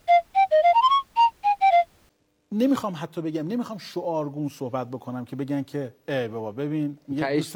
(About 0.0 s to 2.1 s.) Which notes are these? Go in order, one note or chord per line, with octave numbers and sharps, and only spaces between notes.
F5
G5
D#5
F5
A#5
C6
C#6
A#5
G#5
G5
F5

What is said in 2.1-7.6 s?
نمی‌خوام حتی بگم نمی‌خوام شعارگون صحبت بکنم که بگن که ای بابا ببین یه دوست